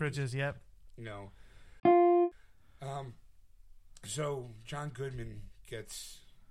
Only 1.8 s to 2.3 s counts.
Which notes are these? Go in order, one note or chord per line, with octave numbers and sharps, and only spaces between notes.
F4